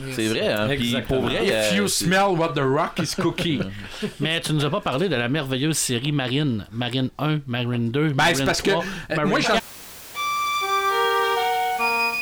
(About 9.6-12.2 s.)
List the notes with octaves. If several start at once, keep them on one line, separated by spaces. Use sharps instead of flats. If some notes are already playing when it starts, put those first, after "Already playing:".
D6
G4
A#4
F#5
A#3 D#7